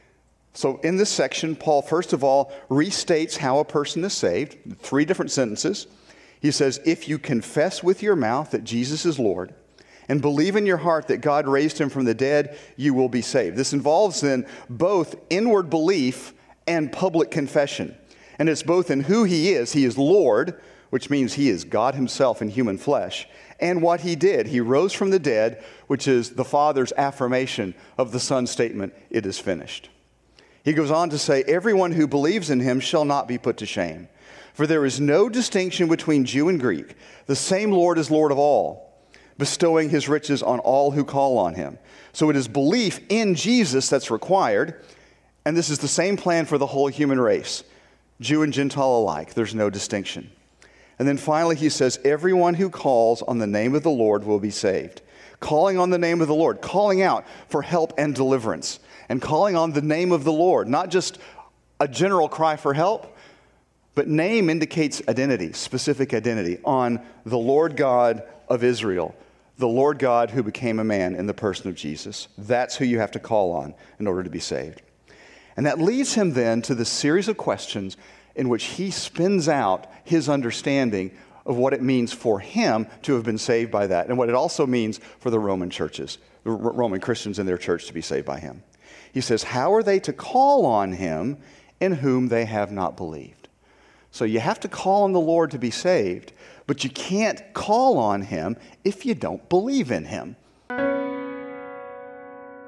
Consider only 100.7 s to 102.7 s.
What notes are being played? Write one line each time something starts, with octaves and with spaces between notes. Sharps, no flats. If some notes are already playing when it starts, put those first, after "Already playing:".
Already playing: B3 B4
C#4 C#5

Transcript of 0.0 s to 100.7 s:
So, in this section, Paul, first of all, restates how a person is saved, three different sentences. He says, If you confess with your mouth that Jesus is Lord, and believe in your heart that God raised him from the dead, you will be saved. This involves then both inward belief and public confession. And it's both in who he is, he is Lord, which means he is God himself in human flesh, and what he did. He rose from the dead, which is the Father's affirmation of the Son's statement, it is finished. He goes on to say, Everyone who believes in him shall not be put to shame. For there is no distinction between Jew and Greek. The same Lord is Lord of all bestowing his riches on all who call on him. So it is belief in Jesus that's required, and this is the same plan for the whole human race, Jew and Gentile alike. There's no distinction. And then finally, he says, Everyone who calls on the name of the Lord will be saved. Calling on the name of the Lord, calling out for help and deliverance, and calling on the name of the Lord, not just a general cry for help, but name indicates identity, specific identity, on the Lord God of Israel, the Lord God who became a man in the person of Jesus. That's who you have to call on in order to be saved. And that leads him then to the series of questions in which he spins out his understanding of what it means for him to have been saved by that and what it also means for the Roman churches, the Roman Christians in their church to be saved by him. He says, How are they to call on him in whom they have not believed? So you have to call on the Lord to be saved, but you can't call on him if you don't believe in him.